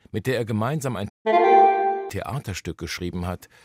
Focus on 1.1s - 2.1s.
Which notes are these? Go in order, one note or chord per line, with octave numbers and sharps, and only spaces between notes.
A3
F4
A#3
G4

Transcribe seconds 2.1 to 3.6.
Theaterstück geschrieben hat,